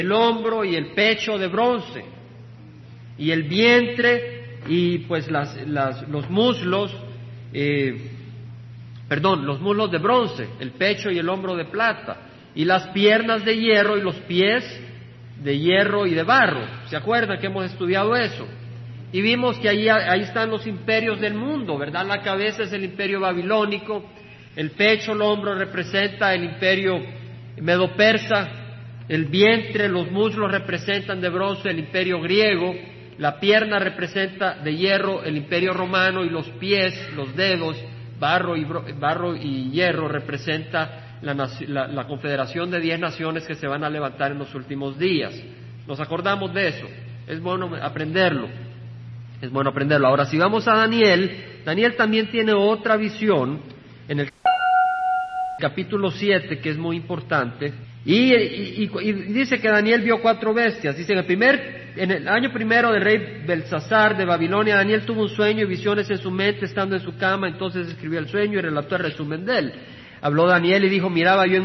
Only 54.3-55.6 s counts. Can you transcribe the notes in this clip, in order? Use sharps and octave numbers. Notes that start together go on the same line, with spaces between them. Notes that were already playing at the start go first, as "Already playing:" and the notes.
F#5 F6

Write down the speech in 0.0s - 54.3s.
el hombro y el pecho de bronce y el vientre y pues los muslos, eh, perdón, los muslos de bronce, el pecho y el hombro de plata y las piernas de hierro y los pies de hierro y de barro. ¿Se acuerdan que hemos estudiado eso? Y vimos que ahí, ahí están los imperios del mundo, ¿verdad? La cabeza es el imperio babilónico, el pecho, el hombro representa el imperio medo-persa, el vientre, los muslos representan de bronce el imperio griego, la pierna representa de hierro el imperio romano y los pies, los dedos, barro y, barro y hierro representa la, confederación de diez naciones que se van a levantar en los últimos días. Nos acordamos de eso. Es bueno aprenderlo. Es bueno aprenderlo. Ahora, si vamos a Daniel, Daniel también tiene otra visión en el